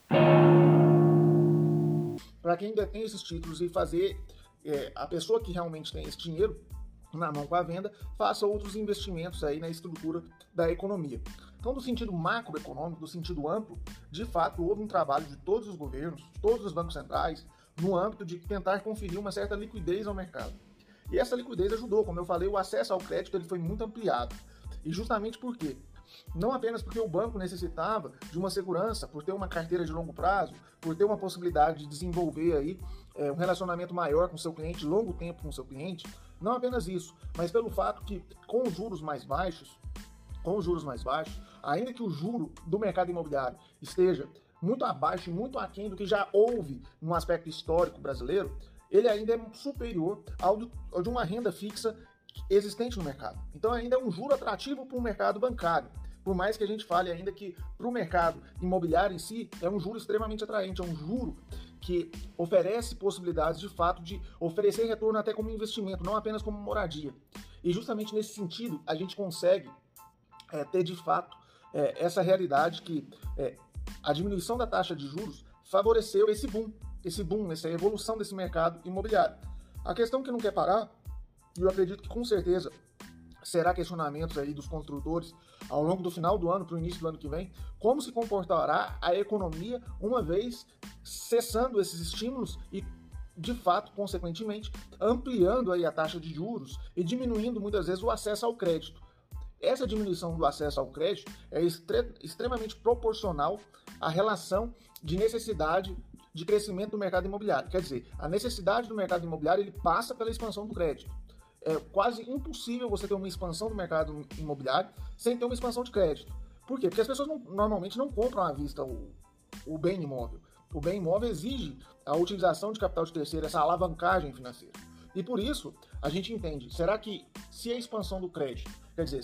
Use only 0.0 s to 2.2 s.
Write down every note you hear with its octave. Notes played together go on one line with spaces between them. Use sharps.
A2 D3 D#3 F4 C#5 D#5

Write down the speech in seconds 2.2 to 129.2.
para quem detém esses títulos e fazer é, a pessoa que realmente tem esse dinheiro na mão com a venda faça outros investimentos aí na estrutura da economia. Então, do sentido macroeconômico, do sentido amplo, de fato houve um trabalho de todos os governos, todos os bancos centrais, no âmbito de tentar conferir uma certa liquidez ao mercado. E essa liquidez ajudou, como eu falei, o acesso ao crédito ele foi muito ampliado. E justamente por quê? Não apenas porque o banco necessitava de uma segurança, por ter uma carteira de longo prazo, por ter uma possibilidade de desenvolver aí é, um relacionamento maior com seu cliente, longo tempo com seu cliente. Não apenas isso, mas pelo fato que com os juros mais baixos, com os juros mais baixos, ainda que o juro do mercado imobiliário esteja muito abaixo e muito aquém do que já houve no aspecto histórico brasileiro, ele ainda é superior ao, de uma renda fixa existente no mercado. Então ainda é um juro atrativo para o mercado bancário. Por mais que a gente fale ainda que para o mercado imobiliário em si é um juro extremamente atraente, é um juro que oferece possibilidades de fato de oferecer retorno até como investimento, não apenas como moradia. E justamente nesse sentido a gente consegue é, ter de fato é, essa realidade que é, a diminuição da taxa de juros favoreceu esse boom, esse boom, essa evolução desse mercado imobiliário. A questão que não quer parar e eu acredito que com certeza será questionamentos aí dos construtores ao longo do final do ano para o início do ano que vem, como se comportará a economia uma vez cessando esses estímulos e de fato, consequentemente, ampliando aí a taxa de juros e diminuindo muitas vezes o acesso ao crédito. Essa diminuição do acesso ao crédito é extre extremamente proporcional à relação de necessidade de crescimento do mercado imobiliário. Quer dizer, a necessidade do mercado imobiliário ele passa pela expansão do crédito. É quase impossível você ter uma expansão do mercado imobiliário sem ter uma expansão de crédito. Por quê? Porque as pessoas não, normalmente não compram à vista o, o bem imóvel. O bem imóvel exige a utilização de capital de terceiro, essa alavancagem financeira. E por isso, a gente entende, será que se a expansão do crédito, quer dizer,